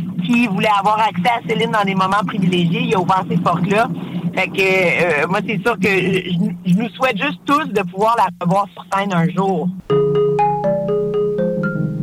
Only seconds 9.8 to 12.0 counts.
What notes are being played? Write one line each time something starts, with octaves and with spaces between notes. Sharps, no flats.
D3 F3 G#4
G#4
G#5
F3 G#3 D5
G#4
G#4
F3 G#3 C5
D#3 G3
F6
C3 D#3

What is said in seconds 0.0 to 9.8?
qui voulaient avoir accès à Céline dans des moments privilégiés. Il a ouvert ces portes-là. Fait euh, moi, c'est sûr que je, nous souhaite juste tous de pouvoir la revoir sur scène un jour.